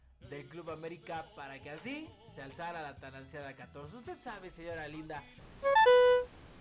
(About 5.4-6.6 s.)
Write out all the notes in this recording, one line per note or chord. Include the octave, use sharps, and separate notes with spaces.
C#5
A5
B4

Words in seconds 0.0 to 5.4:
del Club América para que así se alzara la tan ansiada 14. Usted sabe, señora linda,